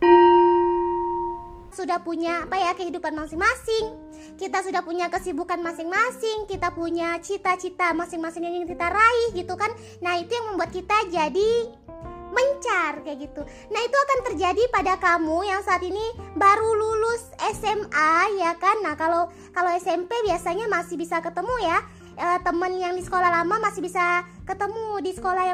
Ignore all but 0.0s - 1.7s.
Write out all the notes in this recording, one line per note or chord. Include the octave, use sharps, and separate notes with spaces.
F4 A#5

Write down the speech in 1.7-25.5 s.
sudah punya apa ya kehidupan masing-masing. Kita sudah punya kesibukan masing-masing, kita punya cita-cita masing-masing yang ingin kita raih gitu kan. Nah, itu yang membuat kita jadi mencar kayak gitu. Nah, itu akan terjadi pada kamu yang saat ini baru lulus SMA ya kan. Nah, kalau kalau SMP biasanya masih bisa ketemu ya. E, temen yang di sekolah lama masih bisa ketemu di sekolah